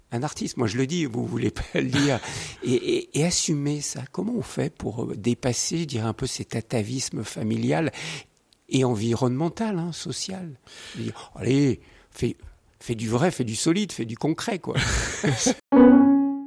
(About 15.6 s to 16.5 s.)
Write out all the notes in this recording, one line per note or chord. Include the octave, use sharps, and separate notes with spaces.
C#4
B3
C#4